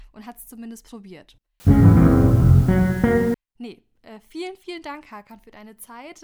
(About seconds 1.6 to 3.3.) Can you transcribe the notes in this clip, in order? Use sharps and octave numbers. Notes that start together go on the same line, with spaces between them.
F#1 C#3 G#3 C#4
G#2 E3 F#3
F#1 E2 A#2 C4
F1
F#3
A#3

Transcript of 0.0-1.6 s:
und hat es zumindest probiert.